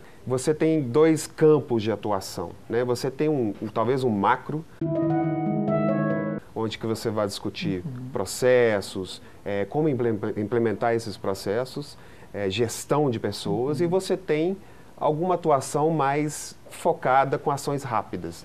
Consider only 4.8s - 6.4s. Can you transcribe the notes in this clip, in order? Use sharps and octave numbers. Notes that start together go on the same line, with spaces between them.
D#3 E4
D#5
D#3
F#5
D#3
G#3
D#3 E5
D#3 C#5
D#3 B4